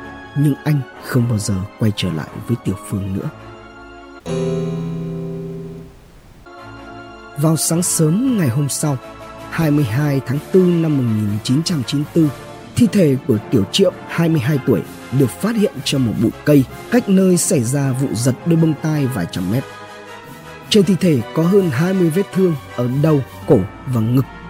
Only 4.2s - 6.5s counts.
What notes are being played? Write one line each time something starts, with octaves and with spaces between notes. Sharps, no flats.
E2 C3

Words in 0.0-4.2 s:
nhưng anh không bao giờ quay trở lại với tiểu phương nữa.